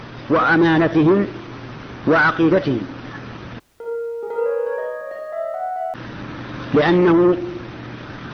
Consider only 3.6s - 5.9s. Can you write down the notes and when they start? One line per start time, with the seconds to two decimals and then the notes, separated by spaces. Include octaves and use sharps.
3.80 A#4
4.23 G#4
4.30 A#4
4.38 B4
4.46 C#5
4.66 C#5
4.78 D#5
5.01 C#5
5.11 D#5
5.32 E5
5.54 F#5
5.76 E5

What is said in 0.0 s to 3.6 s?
وأمانتهم وعقيدتهم.